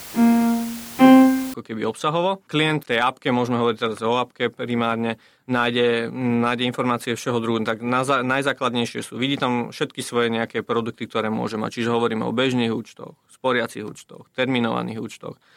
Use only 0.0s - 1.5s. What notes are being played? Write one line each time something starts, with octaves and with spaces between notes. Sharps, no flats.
A#3
C4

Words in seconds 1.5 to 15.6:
ako keby obsahovo. Klient tej apke, môžeme hovoriť teraz o apke primárne, nájde, nájde informácie všeho druhu. Tak na, najzákladnejšie sú, vidí tam všetky svoje nejaké produkty, ktoré môže mať. Čiže hovoríme o bežných účtoch, sporiacich účtoch, terminovaných účtoch.